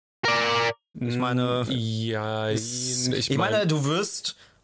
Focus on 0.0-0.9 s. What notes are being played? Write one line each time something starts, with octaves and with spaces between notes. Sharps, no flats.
A#4 D5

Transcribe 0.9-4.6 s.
Ich meine, Ja, ich, ich, meine, du wirst